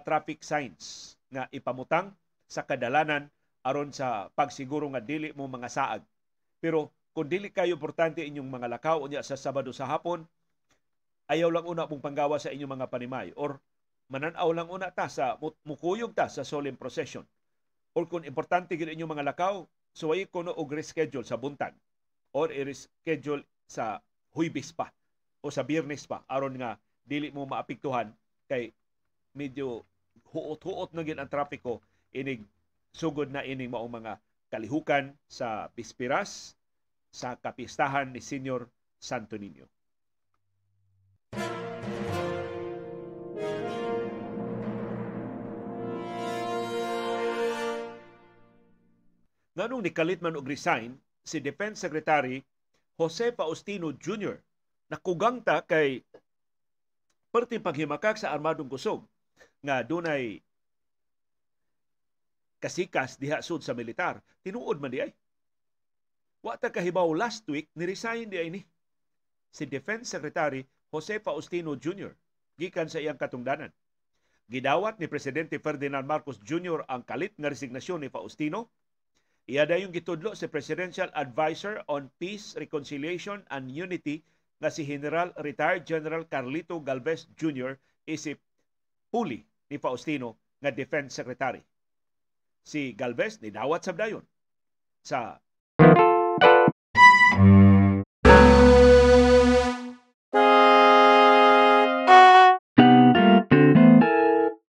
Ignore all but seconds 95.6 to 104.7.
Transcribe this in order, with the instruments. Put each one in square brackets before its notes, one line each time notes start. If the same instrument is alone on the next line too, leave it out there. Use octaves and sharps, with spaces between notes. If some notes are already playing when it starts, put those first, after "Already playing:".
[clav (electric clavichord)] D#3 F3 B3 E4
F4 A4
F4 A4 B4 D5 F#5
[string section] B5
G2
[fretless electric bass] C#2 G#3 [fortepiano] A2 F#3 [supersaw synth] B3 [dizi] B4
[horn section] C4 D#5 F5 [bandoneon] G#4
[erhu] F#4
[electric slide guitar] C3 B3 D#4 G4 F#5
G3 A3 A#3 F4
D3 C4 F#4 A4
E3 A3 B3 C5
E4 A4 A#4 G#5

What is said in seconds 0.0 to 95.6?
traffic signs nga ipamutang sa kadalanan aron sa pagsiguro nga dili mo mga saag. Pero kung dili kayo importante inyong mga lakaw unya sa Sabado sa hapon, ayaw lang una pong panggawa sa inyong mga panimay. Or mananaw lang una ta sa mukuyog ta sa solemn procession. Or kung importante gid inyong mga lakaw, suway so kuno og reschedule sa buntag or i-reschedule sa Huybis pa o sa Biyernes pa aron nga dili mo maapektuhan kay medyo huot-huot na gid ang trapiko inig sugod na ining maong mga kalihukan sa Pispiras sa kapistahan ni Senyor Santo Niño. Nganong nikalit man og resign si Defense Secretary Jose Faustino Jr. Nakugang ta kay perting paghimakak sa armadong kusog nga dunay kasikas diha sud sa militar tinuod man di ay wa ta kahibaw last week ni resign di ay ni si Defense Secretary Jose Faustino Jr. gikan sa iyang katungdanan Gidawat ni Presidente Ferdinand Marcos Jr. ang kalit nga resignasyon ni Faustino. Iya yung gitudlo si Presidential Advisor on Peace, Reconciliation and Unity nga si General Retired General Carlito Galvez Jr. isip puli ni Faustino nga Defense Secretary. Si Galvez ni dawat sa dayon sa